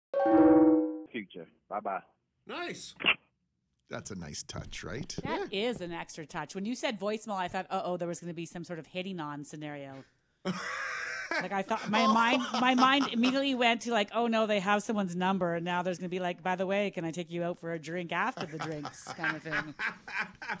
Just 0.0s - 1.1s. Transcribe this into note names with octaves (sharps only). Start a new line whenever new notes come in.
C#5
G5
E4
D#4
B4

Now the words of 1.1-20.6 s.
future. Bye bye. Nice. That's a nice touch, right? That is an extra touch. When you said voicemail, I thought, uh oh, there was going to be some sort of hitting on scenario. Like I thought, my mind, my mind immediately went to like, oh no, they have someone's number, and now there's going to be like, by the way, can I take you out for a drink after the drinks, kind of thing.